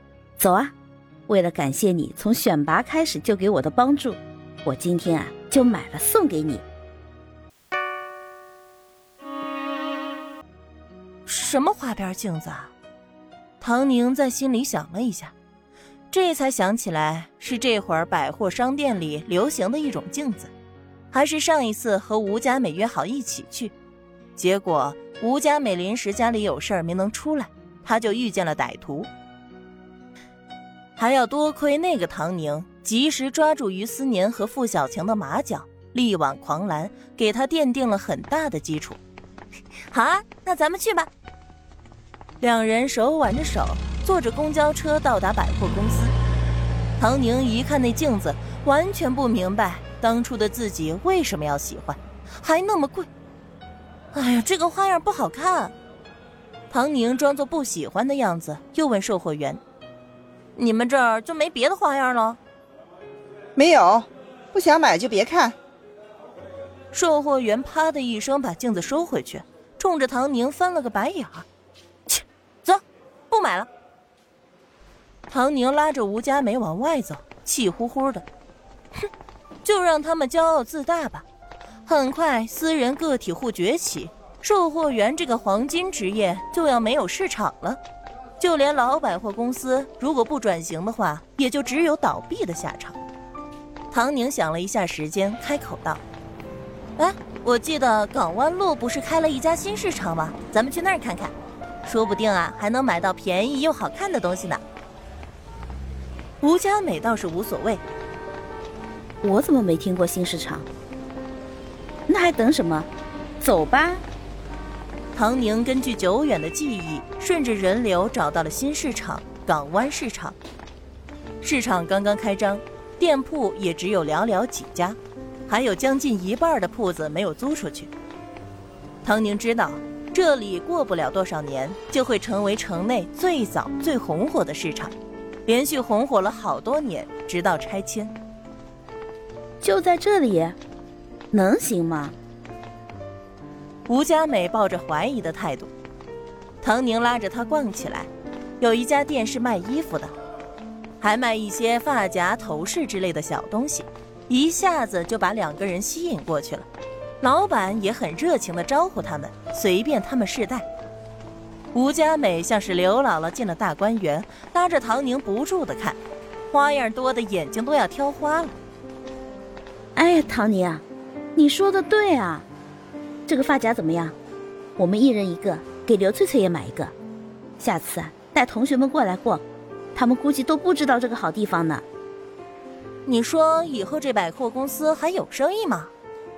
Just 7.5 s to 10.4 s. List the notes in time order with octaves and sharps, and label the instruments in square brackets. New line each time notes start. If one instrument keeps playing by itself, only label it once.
[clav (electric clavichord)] F#4 D5
[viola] C#4 D#4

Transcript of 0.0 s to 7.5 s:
走啊！为了感谢你从选拔开始就给我的帮助，我今天啊就买了送给你。